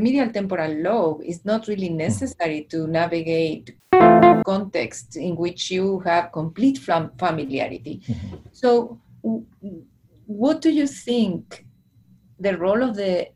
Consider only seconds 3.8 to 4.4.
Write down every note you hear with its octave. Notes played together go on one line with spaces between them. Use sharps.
F#4
E3 A3 C4 F4
F4